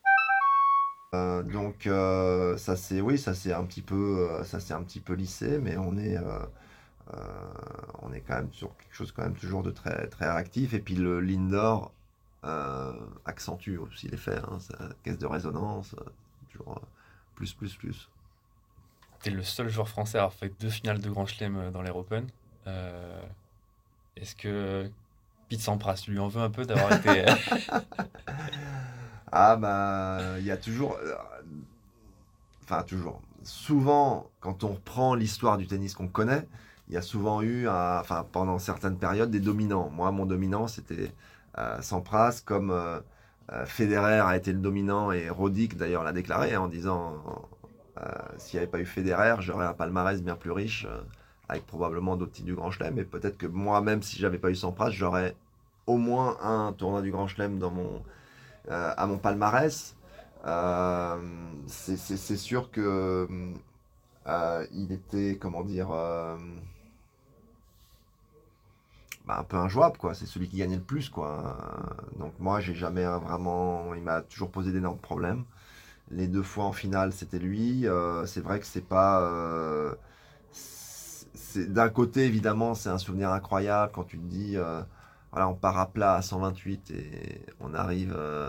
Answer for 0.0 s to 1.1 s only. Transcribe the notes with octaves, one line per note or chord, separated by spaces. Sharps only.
G5
E6
G5
C#6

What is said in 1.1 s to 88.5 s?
donc ça c'est oui ça c'est un petit peu ça un petit peu lissé mais on est on est quand même sur quelque chose quand même toujours de très très réactif et puis le l'indoor euh, accentue aussi l'effet. Hein, caisse de résonance, euh, toujours euh, plus, plus, plus. Tu es le seul joueur français à avoir fait deux finales de Grand Chelem dans l'Air Open. Est-ce que Pete Sampras lui en veut un peu d'avoir été. ah, bah, il y a toujours. Enfin, toujours. Souvent, quand on reprend l'histoire du tennis qu'on connaît, il y a souvent eu, enfin, pendant certaines périodes, des dominants. Moi, mon dominant, c'était euh, Sampras, comme euh, euh, Federer a été le dominant et Roddick d'ailleurs l'a déclaré hein, en disant s'il n'y avait pas eu Federer, j'aurais un palmarès bien plus riche avec probablement d'autres titres du Grand Chelem. Et peut-être que moi-même, si j'avais pas eu Sampras, j'aurais au moins un tournoi du Grand Chelem dans mon, à mon palmarès. c'est sûr que il était, comment dire, bah, un peu injouable, quoi. C'est celui qui gagnait le plus, quoi. Donc moi, j'ai jamais vraiment... Il m'a toujours posé d'énormes problèmes. Les deux fois en finale, c'était lui. Euh, c'est vrai que c'est pas... Euh, d'un côté, évidemment, c'est un souvenir incroyable quand tu te dis... Euh, voilà, on part à plat à 128 et on arrive...